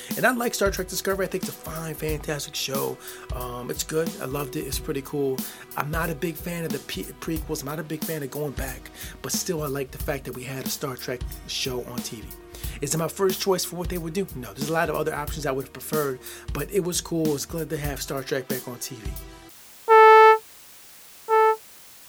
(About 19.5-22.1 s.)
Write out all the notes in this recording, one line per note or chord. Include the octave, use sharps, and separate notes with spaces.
A4
A4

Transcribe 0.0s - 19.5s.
and I like Star Trek Discovery. I think it's a fine, fantastic show. Um, it's good. I loved it. It's pretty cool. I'm not a big fan of the prequels. I'm not a big fan of going back, but still, I like the fact that we had a Star Trek show on TV. Is it my first choice for what they would do? No, there's a lot of other options I would have preferred, but it was cool. It's glad to have Star Trek back on TV.